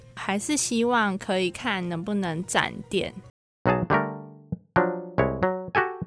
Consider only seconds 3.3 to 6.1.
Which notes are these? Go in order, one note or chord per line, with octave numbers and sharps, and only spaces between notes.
B1 F#3 F#4 G#4 A5
D3 G3 A3 A#4
F3 F#3 D4
C2 G#3 E4 C#5
F#3
F#4 G4 A4 G#5